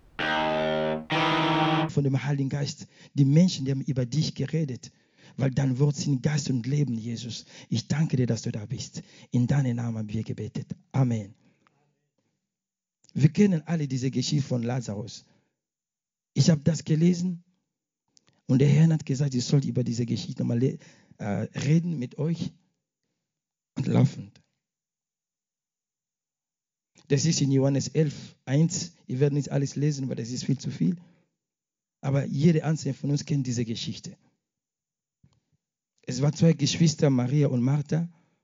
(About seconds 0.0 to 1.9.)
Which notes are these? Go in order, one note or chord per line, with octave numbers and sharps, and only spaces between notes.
D#2
D#3 E3